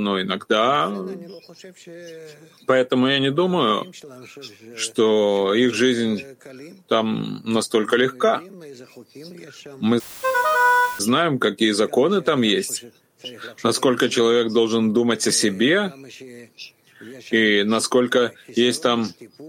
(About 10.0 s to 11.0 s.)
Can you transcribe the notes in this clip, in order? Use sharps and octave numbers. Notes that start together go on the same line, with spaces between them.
C5
B4
D#5
B4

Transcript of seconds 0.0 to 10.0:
но иногда... Поэтому я не думаю, что их жизнь там настолько легка. Мы